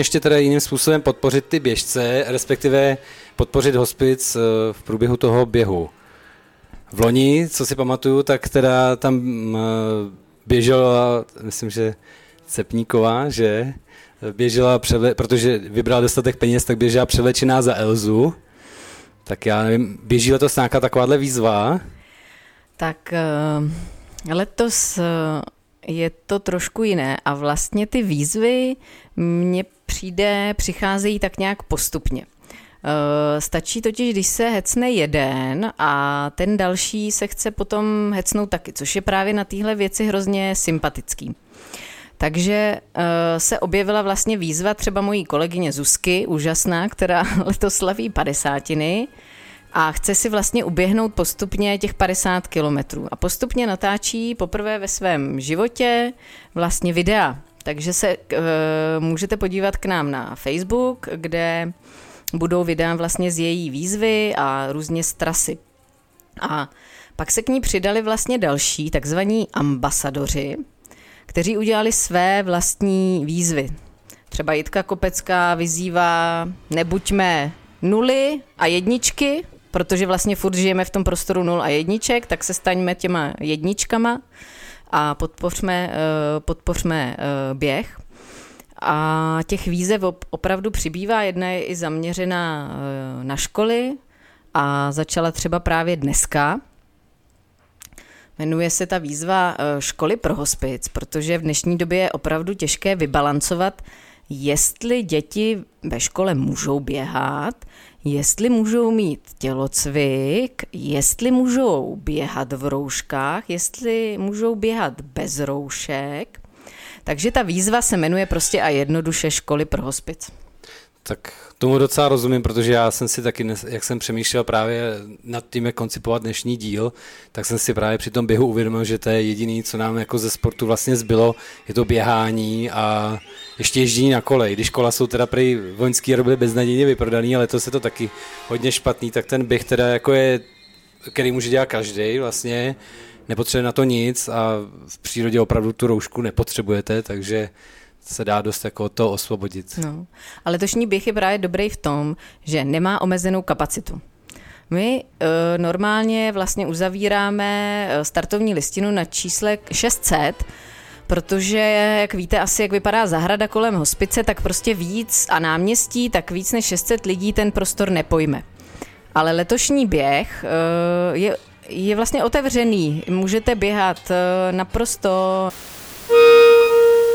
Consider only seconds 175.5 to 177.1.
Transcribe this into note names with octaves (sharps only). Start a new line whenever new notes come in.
A#4 D#6
A#4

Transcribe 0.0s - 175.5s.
ještě teda jiným způsobem podpořit ty běžce, respektive podpořit hospic eh, v průběhu toho běhu. V loni, co si pamatuju, tak teda tam eh, běžela, myslím, že Cepníková, že běžela, převe, protože vybrala dostatek peněz, tak běžela převlečená za Elzu. Tak já nevím, běží letos nějaká takováhle výzva? Tak eh, letos je to trošku jiné a vlastně ty výzvy mně přijde, přicházejí tak nějak postupně. Uh, stačí totiž, když se hecne jeden a ten další se chce potom hecnout taky, což je právě na téhle věci hrozně sympatický. Takže uh, se objevila vlastně výzva třeba mojí kolegyně Zuzky, úžasná, která letos slaví padesátiny a chce si vlastně uběhnout postupně těch 50 kilometrů. A postupně natáčí poprvé ve svém životě vlastně videa. Takže se uh, můžete podívat k nám na Facebook, kde budou videa vlastně z její výzvy a různě z trasy. A pak se k ní přidali vlastně další, takzvaní ambasadoři, kteří udělali své vlastní výzvy. Třeba Jitka Kopecká vyzývá nebuďme nuly a jedničky, protože vlastně furt žijeme v tom prostoru nul a jedniček, tak se staňme těma jedničkama a podpořme, eh, podpořme eh, běh. A těch výzev opravdu přibývá. Jedna je i zaměřená eh, na školy a začala třeba právě dneska. Jmenuje se ta výzva Školy pro hospic, protože v dnešní době je opravdu těžké vybalancovat, jestli děti ve škole můžou běhat, jestli můžou mít tělocvik, jestli můžou běhat v rouškách, jestli můžou běhat bez roušek. Takže ta výzva se jmenuje prostě a jednoduše školy pro hospic. Tak tomu docela rozumím, protože já jsem si taky, jak jsem přemýšlel právě nad tím, jak koncipovat dnešní díl, tak jsem si právě při tom běhu uvědomil, že to je jediný, co nám jako ze sportu vlastně zbylo, je to běhání a ještě ježdění na kolej. Když kola jsou teda prý vojenský byly beznadějně vyprodaný, ale to se to taky hodně špatný, tak ten běh teda jako je, který může dělat každý vlastně, nepotřebuje na to nic a v přírodě opravdu tu roušku nepotřebujete, takže se dá dost jako to osvobodit. No. A letošní běh je právě dobrý v tom, že nemá omezenou kapacitu. My e, normálně vlastně uzavíráme eh, startovní listinu na čísle 600, protože, jak víte asi, jak vypadá zahrada kolem hospice, tak prostě víc a náměstí, tak víc než 600 lidí ten prostor nepojme. Ale letošní běh e, je je vlastně otevřený. Můžete běhat naprosto,